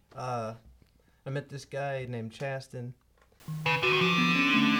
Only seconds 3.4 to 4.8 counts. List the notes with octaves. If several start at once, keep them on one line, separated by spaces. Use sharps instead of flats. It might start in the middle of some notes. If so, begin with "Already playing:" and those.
D#3
C#3 B4
D3 F#4
D#3
D3 F3
B3
C#4
A3